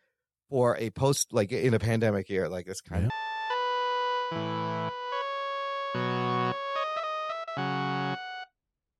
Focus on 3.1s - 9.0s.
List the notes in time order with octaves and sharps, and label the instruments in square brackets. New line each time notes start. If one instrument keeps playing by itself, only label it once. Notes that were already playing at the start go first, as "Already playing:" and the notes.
Already playing: [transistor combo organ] A5
B4
A2 E3
C#5
B2 F#3
D#5
E5
D#5
E5
E5
C#3 F#3 F#5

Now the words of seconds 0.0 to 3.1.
for a post, like in a pandemic year. Like, it's kind Yeah.